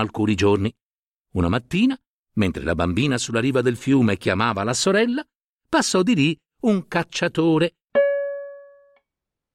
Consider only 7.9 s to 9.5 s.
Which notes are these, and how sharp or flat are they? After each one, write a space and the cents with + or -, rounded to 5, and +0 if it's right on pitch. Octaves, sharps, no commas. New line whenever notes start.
C#5 +30